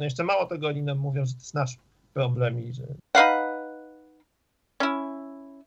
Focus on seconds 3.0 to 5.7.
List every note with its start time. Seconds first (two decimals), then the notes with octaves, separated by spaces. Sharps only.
3.15 D#4 B4 F5 F#5
4.80 C#4 E4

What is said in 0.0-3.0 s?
Jeszcze mało tego oni nam mówią, że to jest nasz problem i że